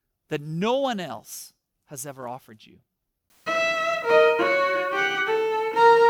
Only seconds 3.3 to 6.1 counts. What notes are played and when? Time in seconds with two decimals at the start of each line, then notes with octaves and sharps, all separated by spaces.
3.47 E5
4.05 A#4 D#5
4.39 F#4 C#5
4.92 G4 F#5
5.27 A4
5.74 A#4 A#5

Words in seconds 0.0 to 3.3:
that no one else has ever offered you.